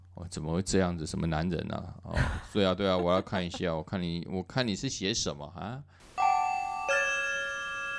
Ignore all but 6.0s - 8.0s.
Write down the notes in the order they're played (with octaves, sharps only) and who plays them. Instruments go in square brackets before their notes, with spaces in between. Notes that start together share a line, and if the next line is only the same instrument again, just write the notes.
[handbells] F#5 G5 A5 [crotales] D6
[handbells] C#5 A6 [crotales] F6 G#6 E7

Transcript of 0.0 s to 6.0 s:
哦，怎么会这样子？什么男人啊？哦，对啊，对啊，我要看一下，我看你，我看你是写什么啊？